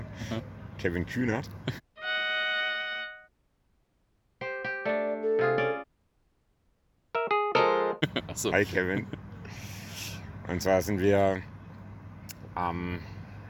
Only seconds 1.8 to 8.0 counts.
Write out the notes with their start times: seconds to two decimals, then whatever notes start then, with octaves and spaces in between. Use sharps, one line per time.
2.00 D#5 F#5
4.41 G4 C5
4.64 G4
4.85 A3 D4 D5
5.23 A4
5.39 C3 F4 G#4
5.58 C#4 D5
7.15 A#4 E5
7.31 G#4
7.55 F3 G#3 A4 A#4 C5 D#5